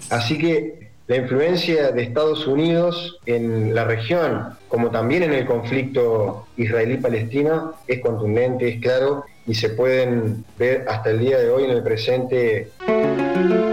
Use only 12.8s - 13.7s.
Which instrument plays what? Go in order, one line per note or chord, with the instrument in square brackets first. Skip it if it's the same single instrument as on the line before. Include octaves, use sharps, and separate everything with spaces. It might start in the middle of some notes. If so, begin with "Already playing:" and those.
Already playing: [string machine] F#4
[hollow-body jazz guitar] A3
[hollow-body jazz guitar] C#3 [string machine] F4
[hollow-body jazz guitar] C#4
F#3
A3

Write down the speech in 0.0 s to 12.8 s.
Así que la influencia de Estados Unidos en la región, como también en el conflicto israelí-palestino, es contundente, es claro, y se pueden ver hasta el día de hoy en el presente